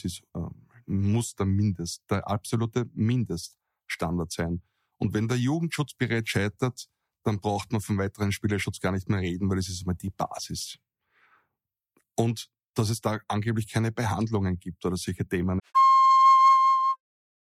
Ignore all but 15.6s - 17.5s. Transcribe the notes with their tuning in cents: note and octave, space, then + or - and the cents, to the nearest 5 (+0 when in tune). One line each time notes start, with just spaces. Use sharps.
C6 +30